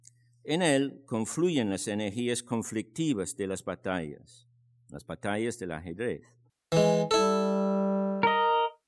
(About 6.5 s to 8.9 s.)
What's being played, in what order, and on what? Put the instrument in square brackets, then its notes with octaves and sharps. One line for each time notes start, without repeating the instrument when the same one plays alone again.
[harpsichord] E3 G#3
[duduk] G3 [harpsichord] E4 A4
[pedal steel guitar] A#4 D#5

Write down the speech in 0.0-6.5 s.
En él confluyen las energías conflictivas de las batallas, las batallas del ajedrez,